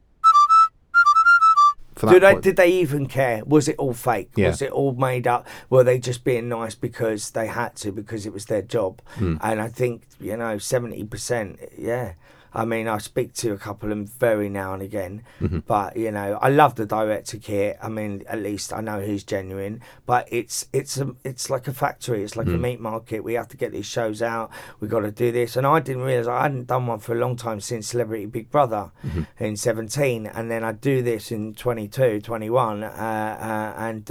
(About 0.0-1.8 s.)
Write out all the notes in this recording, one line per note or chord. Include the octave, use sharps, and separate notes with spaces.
E6
D6
E6
F6
D6
E6
F6
E6
D6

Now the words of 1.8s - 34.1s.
Did they, did they even care? Was it all fake? Yeah. Was it all made up? Were they just being nice because they had to because it was their job? Hmm. And I think you know seventy percent. Yeah. I mean, I speak to a couple of them very now and again, Mm-hmm. but you know, I love the director kit. I mean, at least I know he's genuine. But it's it's a it's like a factory. It's Mm. like a meat market. We have to get these shows out. We got to do this. And I didn't realize I hadn't done one for a long time since Celebrity Big Brother Mm-hmm. in 17, and then I do this in 22, 21, uh, uh, and.